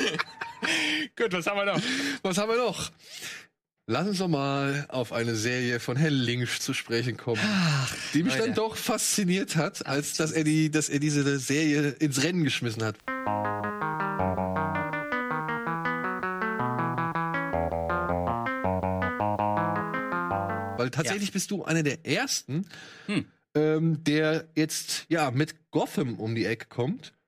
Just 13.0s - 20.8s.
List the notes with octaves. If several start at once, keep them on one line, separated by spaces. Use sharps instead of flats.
C4
G#2
G#3
G#3
D#3
G3
F#2
F#2
D#3
D4
D4
B3
D#3
A#3
E3
B3
F#3
F#3
A3
B2
E3
E3
E3
C#4
E2
E2
F3
F2
A#2
C4
F#2
F#2
B3
G#2
G#2
E3
G#3
C4
F3
G2
A3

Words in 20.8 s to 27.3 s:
weil tatsächlich Ja. bist du einer der ersten, Hm. Ähm, der jetzt ja mit Gotham um die Ecke kommt,